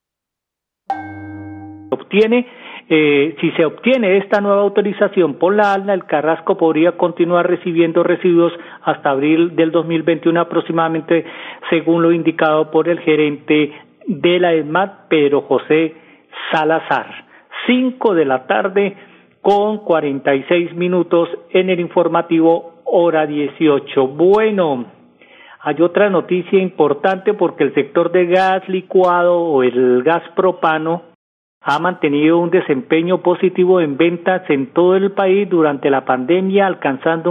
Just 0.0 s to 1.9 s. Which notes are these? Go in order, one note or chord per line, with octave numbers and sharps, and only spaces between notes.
G2 D#4 G5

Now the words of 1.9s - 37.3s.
obtiene eh, si se obtiene esta nueva autorización por la ALNA, el Carrasco podría continuar recibiendo residuos hasta abril del 2021 aproximadamente, según lo indicado por el gerente de la ESMAD, Pedro José Salazar. Cinco de la tarde con cuarenta y seis minutos en el informativo hora dieciocho. Bueno, hay otra noticia importante porque el sector de gas licuado o el gas propano ha mantenido un desempeño positivo en ventas en todo el país durante la pandemia, alcanzando